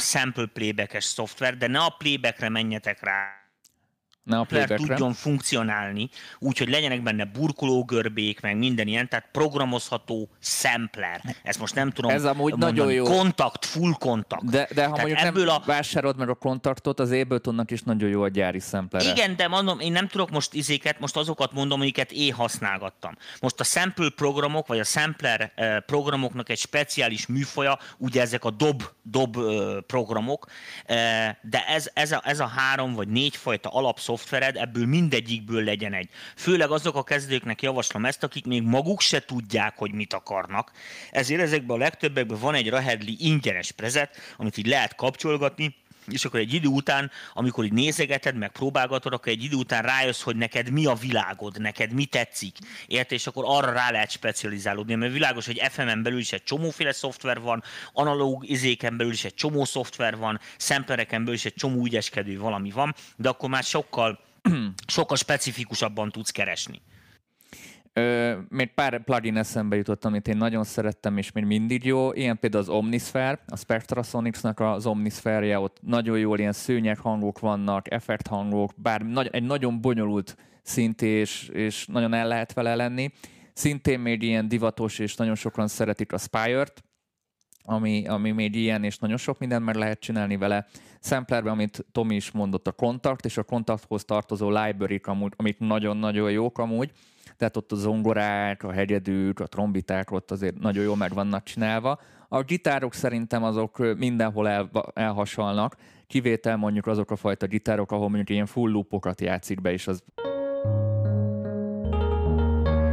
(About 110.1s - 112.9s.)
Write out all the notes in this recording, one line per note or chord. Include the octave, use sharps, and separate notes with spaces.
A#4
C#4 C#5
G#2
G#3
G#3
D#2 A#4
G#4
A#4
G#4
D#2
A#4
D#2 C#5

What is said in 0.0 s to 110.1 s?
sample playback szoftver, de ne a playbackre menjetek rá, ne a tudjon funkcionálni, úgyhogy legyenek benne burkológörbék, meg minden ilyen, tehát programozható sampler. Ezt most nem tudom Ez amúgy mondani. nagyon jó. Kontakt, full kontakt. De, de ha tehát mondjuk ebből nem a... vásárolod meg a kontaktot, az Abletonnak is nagyon jó a gyári sampler. Igen, de mondom, én nem tudok most izéket, most azokat mondom, amiket én használgattam. Most a sample programok, vagy a sampler eh, programoknak egy speciális műfaja, ugye ezek a dob, dob eh, programok, eh, de ez, ez, a, ez a három vagy négy fajta alapszó szoftvered, ebből mindegyikből legyen egy. Főleg azok a kezdőknek javaslom ezt, akik még maguk se tudják, hogy mit akarnak. Ezért ezekben a legtöbbekben van egy Rahedli ingyenes prezet, amit így lehet kapcsolgatni, és akkor egy idő után, amikor így nézegeted, meg próbálgatod, akkor egy idő után rájössz, hogy neked mi a világod, neked mi tetszik, érted? És akkor arra rá lehet specializálódni, mert világos, hogy FM-en belül is egy csomóféle szoftver van, analóg izéken belül is egy csomó szoftver van, szempereken belül is egy csomó ügyeskedő valami van, de akkor már sokkal sokkal specifikusabban tudsz keresni. Ö, még pár plugin eszembe jutott, amit én nagyon szerettem, és még mindig jó. Ilyen például az Omnisphere, a Spectrasonics-nak az Omnisphere-je, ott nagyon jól ilyen szőnyeg hangok vannak, effekt hangok, bár nagy, egy nagyon bonyolult szint, és, és nagyon el lehet vele lenni. Szintén még ilyen divatos, és nagyon sokan szeretik a Spire-t, ami, ami még ilyen, és nagyon sok mindent meg lehet csinálni vele. Samplerben, amit Tomi is mondott, a kontakt, és a kontakthoz tartozó library amúgy, amik nagyon-nagyon jók amúgy, tehát ott a zongorák, a hegyedűk, a trombiták ott azért nagyon jól meg vannak csinálva. A gitárok szerintem azok mindenhol el, elhasalnak, kivétel mondjuk azok a fajta gitárok, ahol mondjuk ilyen full loopokat játszik be, és az